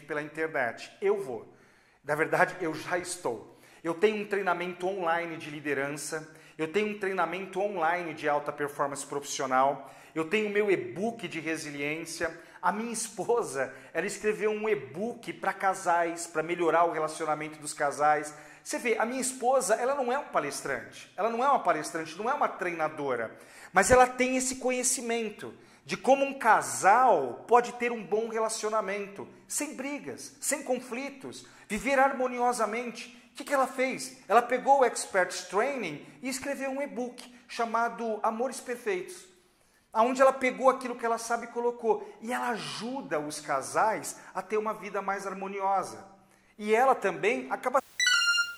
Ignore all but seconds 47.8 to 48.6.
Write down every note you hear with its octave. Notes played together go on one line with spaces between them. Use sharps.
B6
F#6
F6